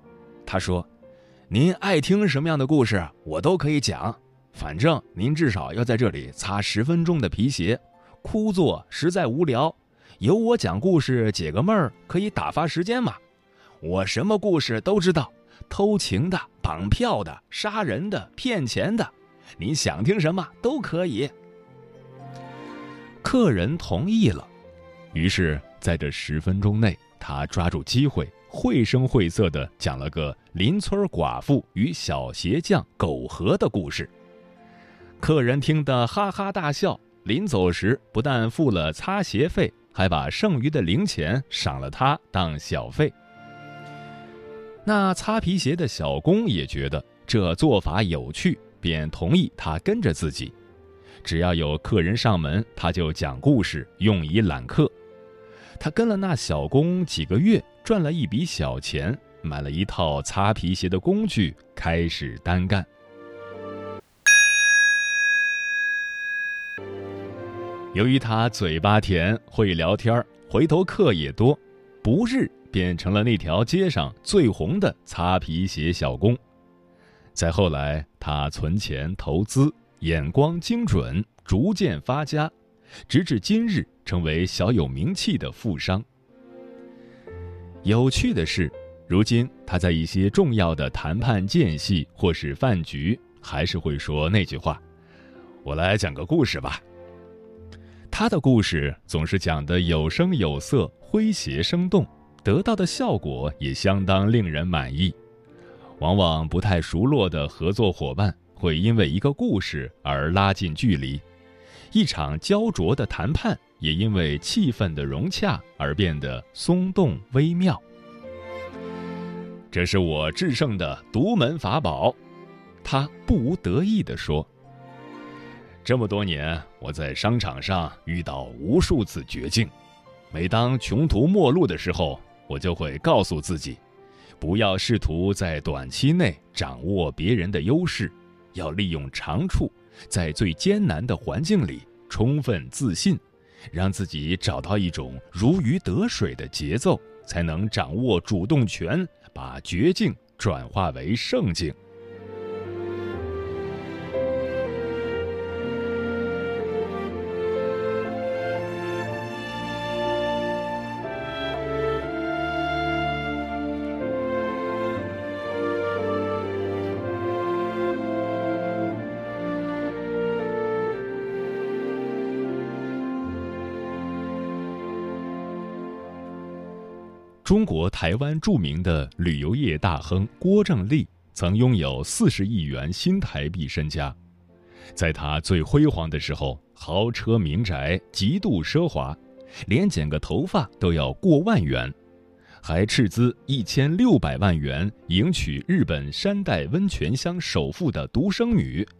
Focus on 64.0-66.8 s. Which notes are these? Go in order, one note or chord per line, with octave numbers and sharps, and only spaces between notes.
G#6 D#7